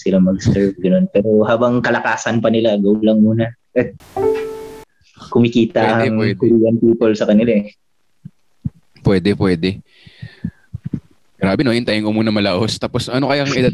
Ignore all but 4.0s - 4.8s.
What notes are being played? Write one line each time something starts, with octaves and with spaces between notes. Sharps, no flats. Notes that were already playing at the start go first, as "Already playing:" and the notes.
G4
A4